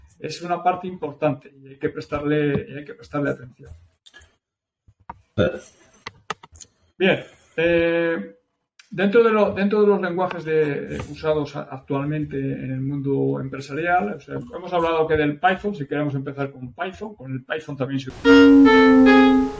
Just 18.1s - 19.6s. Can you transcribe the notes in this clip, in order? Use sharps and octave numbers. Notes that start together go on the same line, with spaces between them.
C#4 A#4
C4 A4
G#4